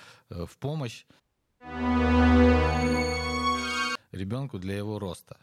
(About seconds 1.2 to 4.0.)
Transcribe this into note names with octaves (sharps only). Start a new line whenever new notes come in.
D#2 B3
C#7
C#6
D#6 F6 G6 C#7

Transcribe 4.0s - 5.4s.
ребенку для его роста.